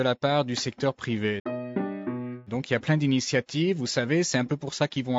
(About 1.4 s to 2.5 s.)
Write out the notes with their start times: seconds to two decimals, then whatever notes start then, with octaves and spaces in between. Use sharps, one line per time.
1.45 B2 D#5
1.76 G3 D4
2.07 B2